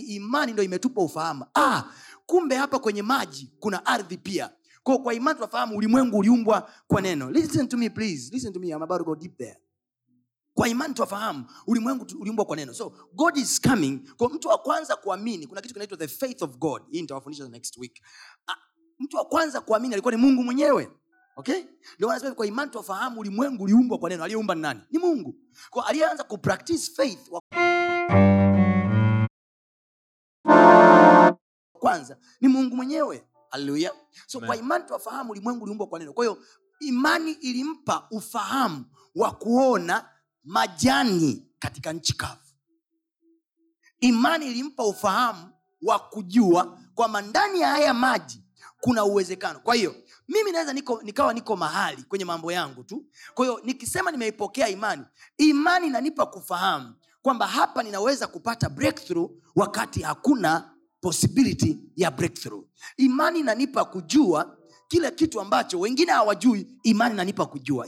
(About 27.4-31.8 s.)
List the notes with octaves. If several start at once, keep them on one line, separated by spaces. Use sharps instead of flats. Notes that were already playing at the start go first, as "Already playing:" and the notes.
F4
G2
F#3
A2
F3 F#3 A3 D4 D#4 F4